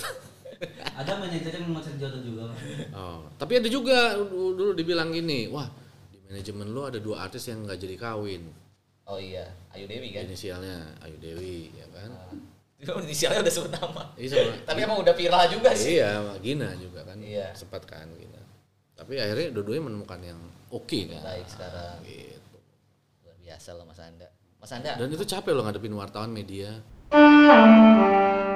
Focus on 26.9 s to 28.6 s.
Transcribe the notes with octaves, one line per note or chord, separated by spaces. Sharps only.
D4
A3
G3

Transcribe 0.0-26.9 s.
Ada manajer yang mau cari jodoh juga. Oh, tapi ada juga dulu, dulu dibilang gini, wah di manajemen lu ada dua artis yang nggak jadi kawin. Oh iya, Ayu Dewi kan. Inisialnya Ayu Dewi, ya kan? Itu inisialnya udah sebut nama. Iya sama. Tapi emang udah viral juga sih. Iya, Gina juga kan. Iya. Sempat kan Gina. Tapi akhirnya dua-duanya menemukan yang oke kan. Baik sekarang. Gitu. Luar biasa loh Mas Anda. Mas Anda, Dan itu capek loh ngadepin wartawan media.